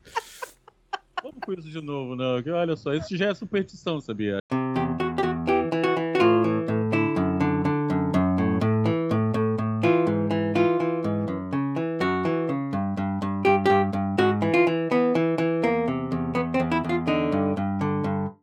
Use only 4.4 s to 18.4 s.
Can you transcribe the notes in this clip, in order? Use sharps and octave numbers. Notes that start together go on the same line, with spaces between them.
C3
E2 G4
E2 F#4
G4
E2 F#4
E3 G4
E3
F#4
E3
F#4
A2 F4
E3
A2
D3 E4
F#2
D3
D3
F#2
F#2
A2
A2
E3
A2
A2
A2
E3 F4
G#2
E3
E3 F4
E3
G#2
F#2
C#3
E3
F#2 F#4
E3
C#3
G2
G2
G2
G2 G4
G2 G4
G2
G#2 F#4
E3
F4
E3
E3 B3
E3
E3
E2 A#3
C3
E2
E2 B3
C4
E2
E4
E2 F4
D3 D#4
G2
G2
D3
G2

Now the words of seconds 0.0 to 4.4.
Vamos com isso de novo, não. que Olha só, isso já é superstição, sabia?